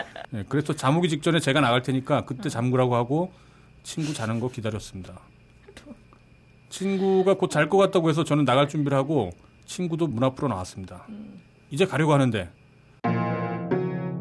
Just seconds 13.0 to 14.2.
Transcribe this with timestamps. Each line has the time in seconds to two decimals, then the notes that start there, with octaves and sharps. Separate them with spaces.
13.04 E1 A#2 F3 D#5
13.28 C4 B4
13.71 C#3 F#3